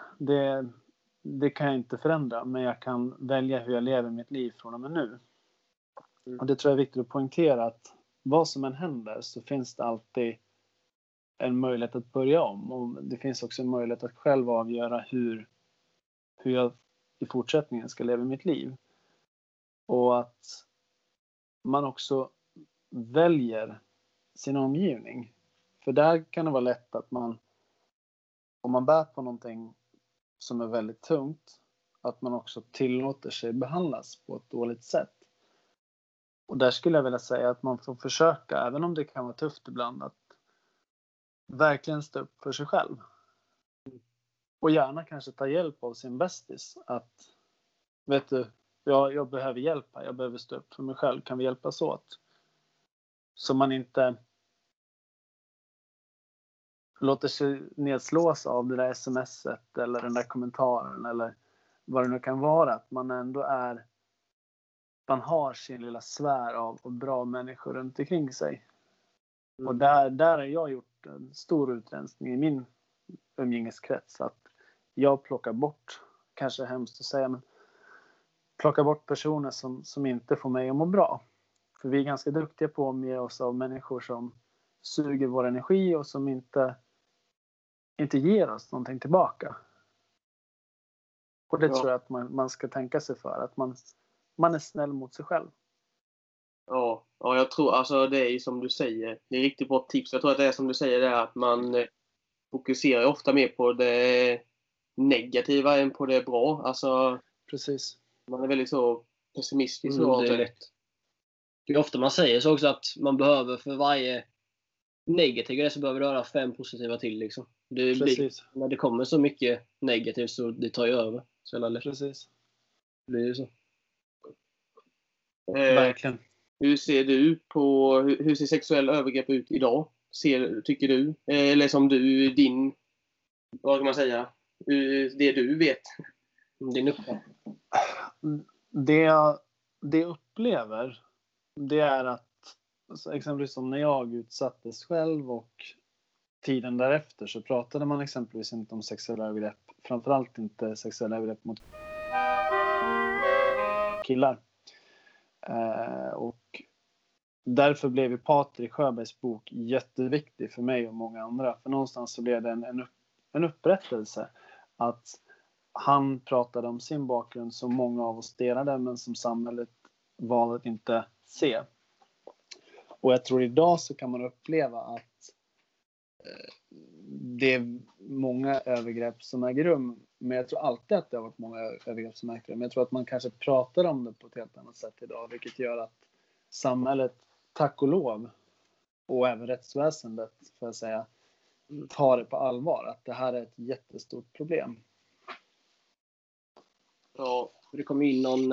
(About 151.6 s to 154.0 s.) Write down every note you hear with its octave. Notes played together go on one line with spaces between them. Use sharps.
D#5
B3 G5
F4 G4
A#3
C5 C#5 E5
G#3 D#5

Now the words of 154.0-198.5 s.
killar. Eh, och därför blev ju Patrik Sjöbergs bok jätteviktig för mig och många andra. För någonstans så blev det en, en, upp, en upprättelse att han pratade om sin bakgrund som många av oss delade men som samhället valde att inte se. Och jag tror idag så kan man uppleva att eh, det många övergrepp som äger rum. Men jag tror alltid att det har varit många övergrepp som äger rum. Men jag tror att man kanske pratar om det på ett helt annat sätt idag. Vilket gör att samhället, tack och lov, och även rättsväsendet, för att säga, tar det på allvar. Att det här är ett jättestort problem. Ja, det kom in någon...